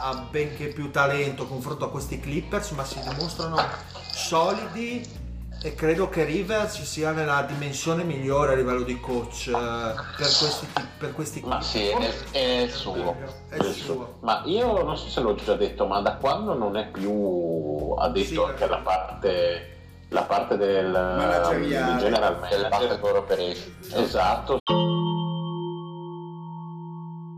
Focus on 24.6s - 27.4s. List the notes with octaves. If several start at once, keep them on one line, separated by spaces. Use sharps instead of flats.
E3 F4 A5 A#5 C#6 G7